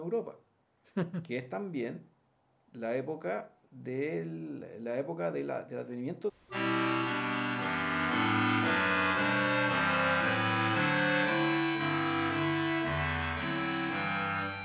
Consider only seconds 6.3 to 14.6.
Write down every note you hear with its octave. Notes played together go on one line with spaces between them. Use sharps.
B2 G3 C4 E4 G4
B2 G3 B3 D4
F#2 E3 B3 D4
A2 G3 B3 D4 A4
F#2 F#3 A3 D4 B4
B2 G3 D4 C5
F#2 E3 G3 C4 C5
A2 F#3 C4 E4 B4
D3 F#3 A3 D4 C5
D3 A3 E4 G5
G2 D3 A3 C4 E4
D3 A3 E4 E5
E2 D3 A3 E5
D3 F#3 C4 E4 G5
G2 E3 G3 G5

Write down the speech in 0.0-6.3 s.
Europa, que es también la época del, la época del advenimiento